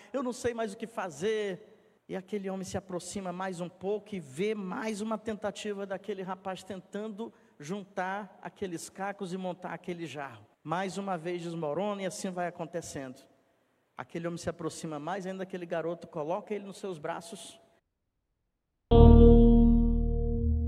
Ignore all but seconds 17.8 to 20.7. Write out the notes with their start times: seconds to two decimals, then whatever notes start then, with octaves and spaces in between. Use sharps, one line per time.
18.91 D#1 A#3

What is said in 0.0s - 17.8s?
eu não sei mais o que fazer. E aquele homem se aproxima mais um pouco e vê mais uma tentativa daquele rapaz tentando juntar aqueles cacos e montar aquele jarro. Mais uma vez desmorona e assim vai acontecendo. Aquele homem se aproxima mais ainda, aquele garoto coloca ele nos seus braços